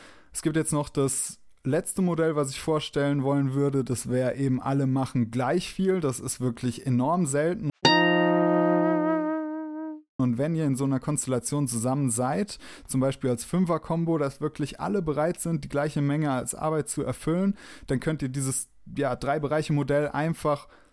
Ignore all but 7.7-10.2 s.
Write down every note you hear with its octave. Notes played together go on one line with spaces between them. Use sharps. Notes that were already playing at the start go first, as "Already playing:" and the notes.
F3 D#4 A#5